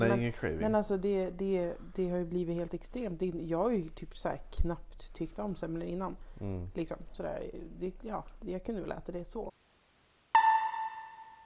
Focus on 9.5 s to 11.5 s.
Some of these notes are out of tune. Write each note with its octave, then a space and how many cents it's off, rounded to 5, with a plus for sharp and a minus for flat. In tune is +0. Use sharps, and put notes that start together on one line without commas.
A5 +10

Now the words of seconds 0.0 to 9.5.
Nej, men, ingen craving. Men alltså det, det, det har ju blivit helt extremt. Det, jag har ju typ så här knappt tyckt om semlor innan. mm. Liksom, sådär, det, ja, jag kunde väl äta det så.